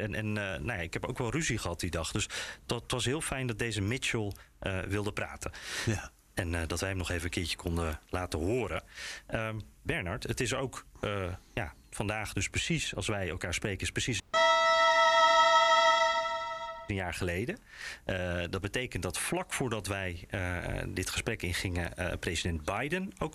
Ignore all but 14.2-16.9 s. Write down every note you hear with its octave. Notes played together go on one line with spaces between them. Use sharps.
E5 A#5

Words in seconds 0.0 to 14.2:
En, en nou ja, ik heb ook wel ruzie gehad die dag. Dus dat was heel fijn dat deze Mitchell wilde praten. Ja. En uh, dat wij hem nog even een keertje konden laten horen. Uh, Bernard, het is ook uh, ja, vandaag dus precies, als wij elkaar spreken, is precies